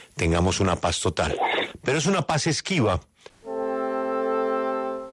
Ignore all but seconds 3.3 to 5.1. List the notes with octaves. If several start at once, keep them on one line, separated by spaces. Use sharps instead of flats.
A3 C4 G4 A4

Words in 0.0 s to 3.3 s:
tengamos una paz total. Pero es una paz esquiva,